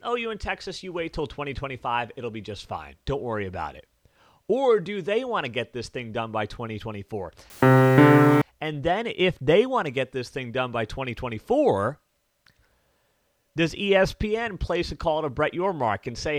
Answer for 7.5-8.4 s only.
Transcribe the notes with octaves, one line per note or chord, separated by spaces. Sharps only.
C3
D3